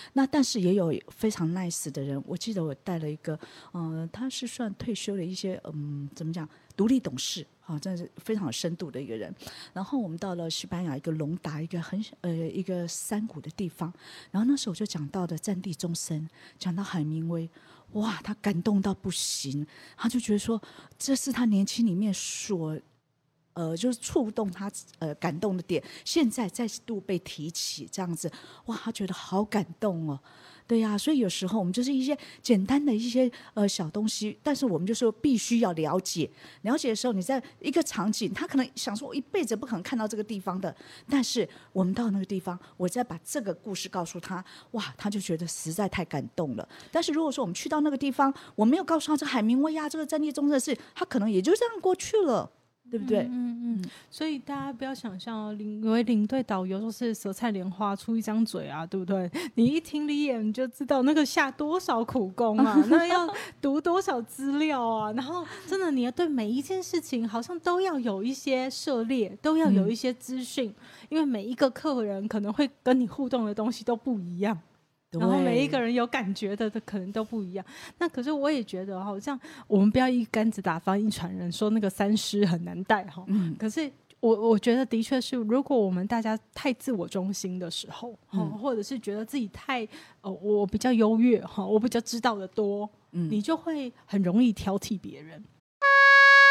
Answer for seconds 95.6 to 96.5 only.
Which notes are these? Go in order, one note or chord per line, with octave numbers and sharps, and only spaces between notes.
C#5